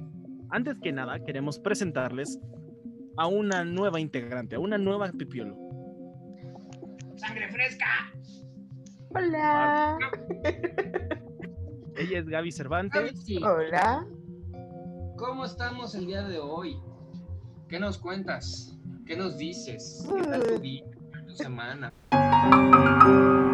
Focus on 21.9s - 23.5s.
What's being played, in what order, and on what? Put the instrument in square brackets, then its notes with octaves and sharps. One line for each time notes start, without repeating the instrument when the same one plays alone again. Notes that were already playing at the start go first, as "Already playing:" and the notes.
[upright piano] G1 G#5
A#5
F2 C3 G3
D6
G1 D#6
F6
F2 C3 G3 D#6